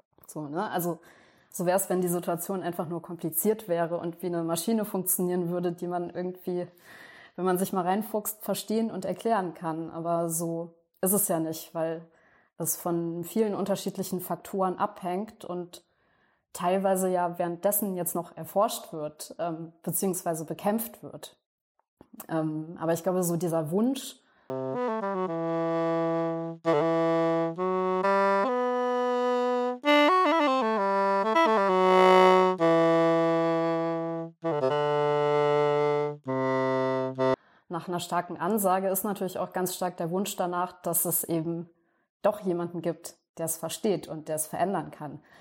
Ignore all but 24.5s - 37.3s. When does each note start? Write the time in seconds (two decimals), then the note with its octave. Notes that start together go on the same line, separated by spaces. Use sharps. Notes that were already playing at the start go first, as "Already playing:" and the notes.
Already playing: C3
24.75 B3
24.88 A3
25.01 G3
25.14 F#3
25.28 E3
26.66 E3
26.73 D3
26.81 E3
27.57 F#3
28.03 G3
28.44 C4
28.48 B3
29.86 D4
30.09 F#4
30.26 D4
30.32 E4
30.40 D4
30.47 C4
30.62 A3
30.78 G3
31.24 A3
31.35 E4
31.46 A3
31.57 G3
31.69 F#3
32.60 E3
34.44 E3
34.52 D3
34.61 C3
34.70 D3
36.27 C3
37.18 C3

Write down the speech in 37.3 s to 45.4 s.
nach einer starken Ansage ist natürlich auch ganz stark der Wunsch danach, dass es eben doch jemanden gibt, der es versteht und der es verändern kann.